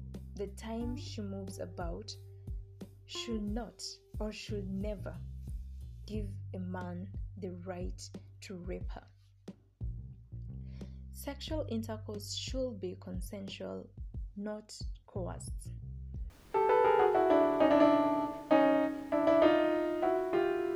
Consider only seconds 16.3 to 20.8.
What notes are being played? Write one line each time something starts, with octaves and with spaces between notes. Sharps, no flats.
G4 A4
A4 B4
G#4 A#4
F#4 G#4
E4 F#4
D4 E4
C#4 D#4
D4 E4
D4 E4
C#4 D#4
D4 E4
D4 E4
D#4 F4
E4 F#4
F4 G4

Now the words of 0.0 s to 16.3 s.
the time she moves about should not or should never give a man the right to rape her. Sexual intercourse should be consensual, not coerced.